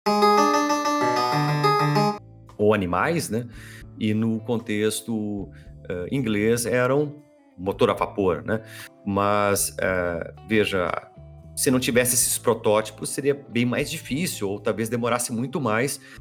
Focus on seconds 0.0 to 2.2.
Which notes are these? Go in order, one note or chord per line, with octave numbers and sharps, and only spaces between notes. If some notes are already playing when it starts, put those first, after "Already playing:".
G#3
G#4
D4
D4
D4
D4
B2
B3
D3
D3
G#4
D3
G#3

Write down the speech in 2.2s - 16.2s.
ou animais, né? E no contexto uh, inglês eram motor a vapor, né? Mas, uh, veja, se não tivesse esses protótipos, seria bem mais difícil, ou talvez demorasse muito mais